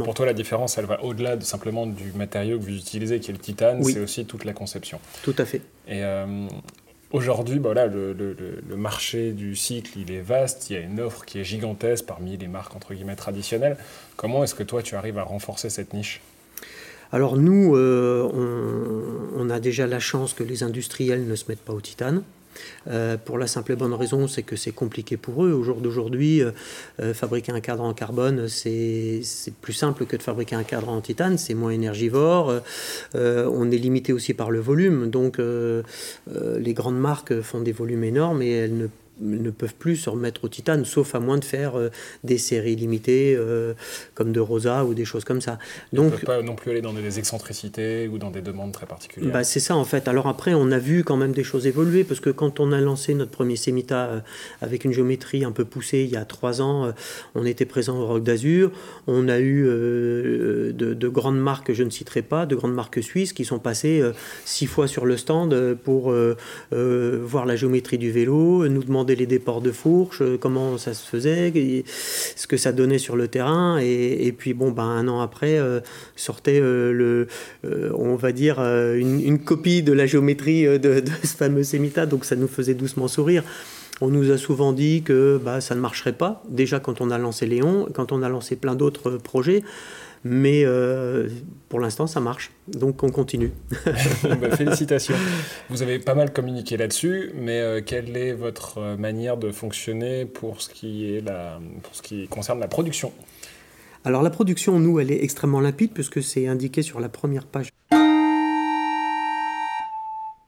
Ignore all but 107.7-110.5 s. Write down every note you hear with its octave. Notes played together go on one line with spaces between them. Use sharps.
D#4 F5 G5 A5 A#5 D#6